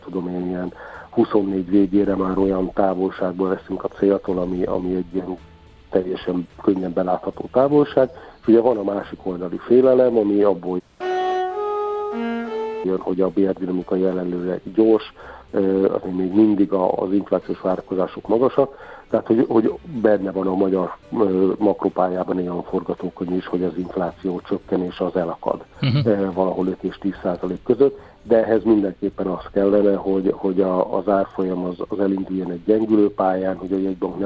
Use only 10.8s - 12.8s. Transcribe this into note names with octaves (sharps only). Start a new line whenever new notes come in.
F#4
G#4
A#3
A4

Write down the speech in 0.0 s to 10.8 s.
tudom én, ilyen 24 végére már olyan távolságban leszünk a céltól, ami, ami egy ilyen teljesen könnyen belátható távolság. És ugye van a másik oldali félelem, ami abból